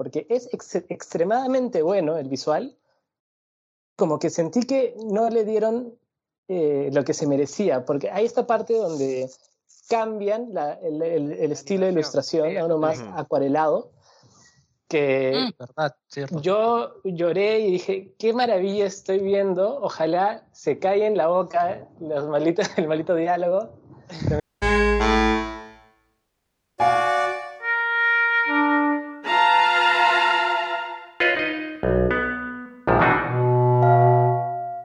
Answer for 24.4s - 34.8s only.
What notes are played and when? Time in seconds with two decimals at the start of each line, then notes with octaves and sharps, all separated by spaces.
24.62 A1 G#3
24.99 A2
26.80 F#4 D5 F5 G#5
27.63 A#4
28.48 D4
29.26 F4 B4 F5 A5 A#5
31.20 F4 B4 C#5 D#5
31.37 D#4 D#5
31.83 B1
32.11 B3
32.87 A#1 G#2 C3 F3
32.99 B2 D#3 E3 D4 D#4 F#4
33.23 B2
33.83 F5